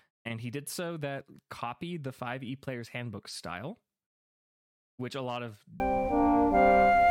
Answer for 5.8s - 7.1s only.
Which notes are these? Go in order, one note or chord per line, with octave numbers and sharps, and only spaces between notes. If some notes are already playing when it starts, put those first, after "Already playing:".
Already playing: G3 C4 G5
A#3 D4
G3 C4 F5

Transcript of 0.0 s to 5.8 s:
And he did so that copied the 5e player's handbook style which a lot of